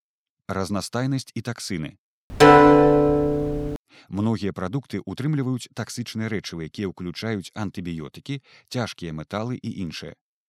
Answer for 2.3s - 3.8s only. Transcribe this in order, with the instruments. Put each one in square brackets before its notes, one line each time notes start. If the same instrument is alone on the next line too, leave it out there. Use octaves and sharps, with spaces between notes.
[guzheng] D3 C4 A4 B4